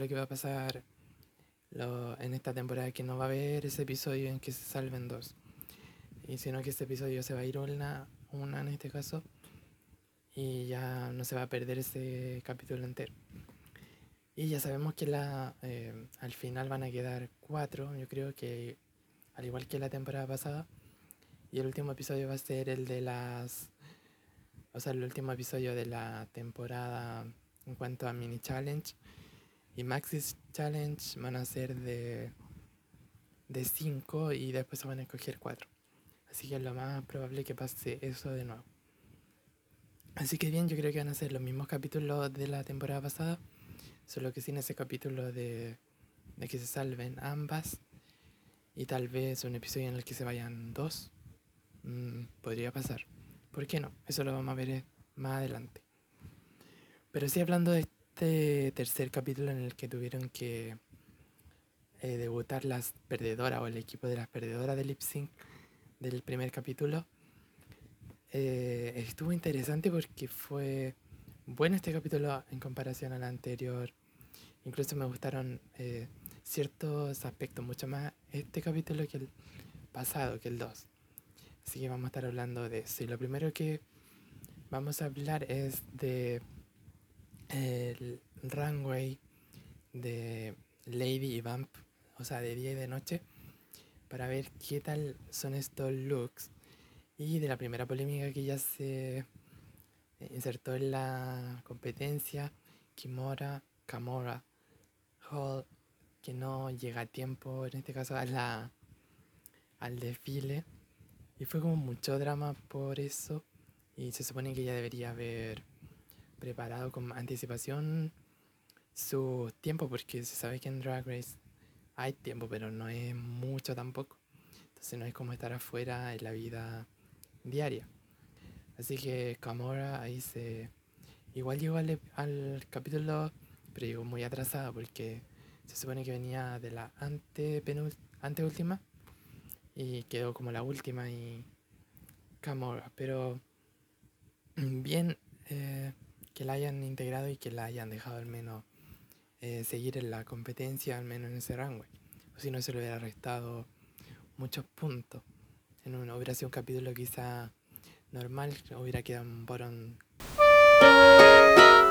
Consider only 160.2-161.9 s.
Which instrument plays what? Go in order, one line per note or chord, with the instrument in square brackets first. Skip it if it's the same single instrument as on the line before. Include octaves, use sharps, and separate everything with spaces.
[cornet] D5
[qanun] C#4 [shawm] A#4
[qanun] G#4 C#6 [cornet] D#5
[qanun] F#4 E5 B5 [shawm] A#4